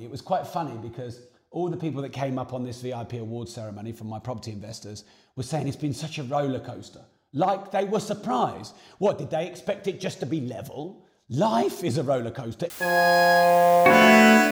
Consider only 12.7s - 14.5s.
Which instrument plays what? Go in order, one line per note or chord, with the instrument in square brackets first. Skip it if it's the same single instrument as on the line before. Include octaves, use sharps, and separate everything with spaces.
[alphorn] F3 [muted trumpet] G#5
[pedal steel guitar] A3 D4 F#4 [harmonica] B3 E4 B4 [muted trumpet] C#5